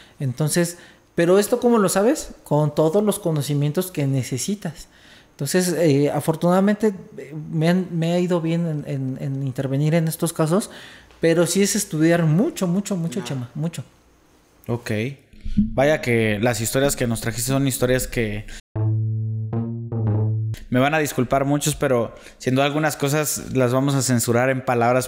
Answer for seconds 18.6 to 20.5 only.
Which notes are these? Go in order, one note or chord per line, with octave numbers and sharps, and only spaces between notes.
A2
A#2
A#2
A2
G#2
A2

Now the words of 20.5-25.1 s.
me van a disculpar muchos, pero siendo algunas cosas las vamos a censurar en palabras